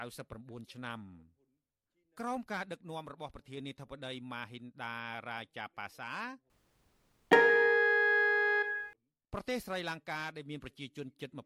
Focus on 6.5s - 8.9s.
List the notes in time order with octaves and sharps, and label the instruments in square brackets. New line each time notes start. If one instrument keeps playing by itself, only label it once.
[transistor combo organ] G#4 [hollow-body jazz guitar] A#4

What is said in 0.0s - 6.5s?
99ឆ្នាំ ក្រោមការដឹកនាំរបស់ប្រធានាធិបតីម៉ាហ៊ីនដារាជាប៉ាសា